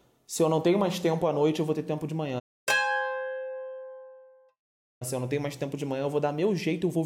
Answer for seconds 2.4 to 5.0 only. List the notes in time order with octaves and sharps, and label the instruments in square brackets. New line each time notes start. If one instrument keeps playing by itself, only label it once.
[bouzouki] C5 G#5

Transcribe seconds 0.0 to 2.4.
Se eu não tenho mais tempo à noite, eu vou ter tempo de manhã.